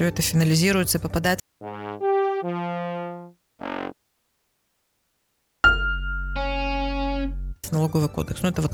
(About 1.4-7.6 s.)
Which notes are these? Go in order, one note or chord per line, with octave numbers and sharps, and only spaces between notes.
G#2
G4
F3
F#1
F#1 F6
C#4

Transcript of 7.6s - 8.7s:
в налоговый кодекс. Ну, это вот